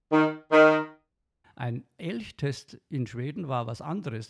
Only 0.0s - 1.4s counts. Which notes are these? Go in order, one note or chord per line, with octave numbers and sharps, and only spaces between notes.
D#3
D#3